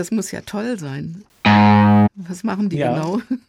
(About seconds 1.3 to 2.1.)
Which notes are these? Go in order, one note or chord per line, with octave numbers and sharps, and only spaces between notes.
G#2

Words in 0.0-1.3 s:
Das muss ja toll sein.